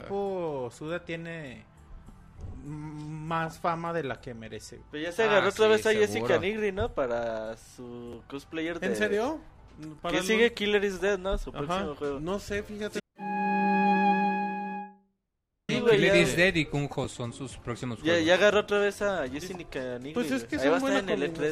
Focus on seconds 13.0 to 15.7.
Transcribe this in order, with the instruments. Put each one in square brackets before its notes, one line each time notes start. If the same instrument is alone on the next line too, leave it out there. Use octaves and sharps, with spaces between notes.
[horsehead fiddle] G3 G#5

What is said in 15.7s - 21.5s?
Sí, güey, me- ya- is Dead y Kunjo son sus próximos Ya, juegos. ya agarró otra vez a Jessica Nigri. Pues es que Ahí va a estar en el combinación.